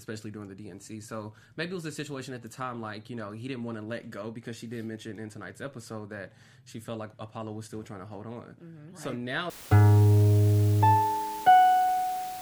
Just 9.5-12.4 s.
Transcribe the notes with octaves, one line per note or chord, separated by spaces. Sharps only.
G#2
A5
F#5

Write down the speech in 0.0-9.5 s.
especially during the DNC. So maybe it was a situation at the time like you know he didn't want to let go because she did mention in tonight's episode that she felt like Apollo was still trying to hold on. So now